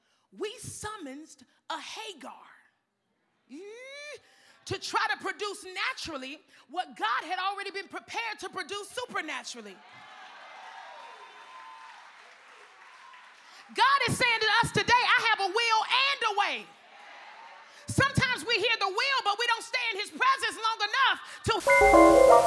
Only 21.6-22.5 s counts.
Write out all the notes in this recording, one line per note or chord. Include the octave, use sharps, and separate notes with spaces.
C#5 B5 F#6 C7
G#1 G#4 C#5 G5
E4 C#5 D5 E5 F5 C6
B4 C5
B4 E5 F5 A#5 D6